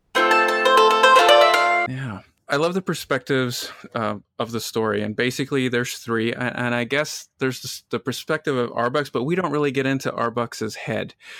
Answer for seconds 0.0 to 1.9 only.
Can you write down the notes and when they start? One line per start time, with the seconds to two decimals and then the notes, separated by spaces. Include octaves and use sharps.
0.15 A3 C4 F4 A4
0.31 A5
0.48 A5
0.65 C5
0.77 A4
0.91 A4
1.03 C5
1.16 A3 D4 F4 A4 C5
1.29 D5
1.41 E5
1.54 F5